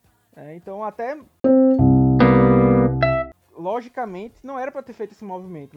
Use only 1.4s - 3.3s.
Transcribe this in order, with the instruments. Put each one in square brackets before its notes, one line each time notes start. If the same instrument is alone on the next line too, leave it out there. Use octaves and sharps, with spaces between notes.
[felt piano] C4
C2
[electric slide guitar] G3 A#3 B3
E5